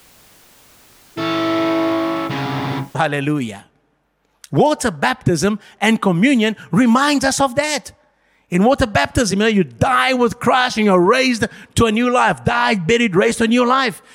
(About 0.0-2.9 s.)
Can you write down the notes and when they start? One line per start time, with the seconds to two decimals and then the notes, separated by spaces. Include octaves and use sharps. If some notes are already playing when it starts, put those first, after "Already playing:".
1.18 C#4 E4 A4
2.30 C2 C#3